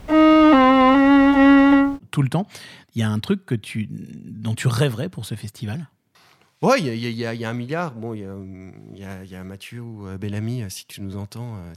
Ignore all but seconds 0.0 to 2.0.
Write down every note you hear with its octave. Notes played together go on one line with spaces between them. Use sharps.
D#4
C4
C#4
C#4